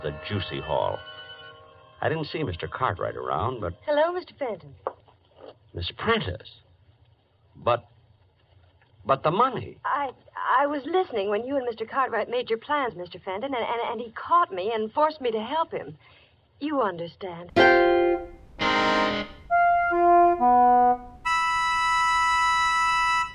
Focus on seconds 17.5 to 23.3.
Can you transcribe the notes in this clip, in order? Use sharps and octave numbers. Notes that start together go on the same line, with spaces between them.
F4 G4 C5 G5
G#3 C4 D4 D#4 A#4
F5
F4
B3
B5 E6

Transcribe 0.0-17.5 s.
a juicy haul. I didn't see Mr. Cartwright around, but Hello, Mr. Fenton. Miss Prentice. But. But the money. I I was listening when you and Mr. Cartwright made your plans, Mr. Fenton, and, and, and he caught me and forced me to help him. You understand,